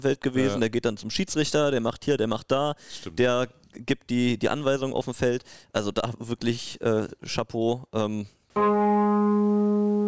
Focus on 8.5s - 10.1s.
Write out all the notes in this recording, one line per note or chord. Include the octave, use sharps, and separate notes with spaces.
G#3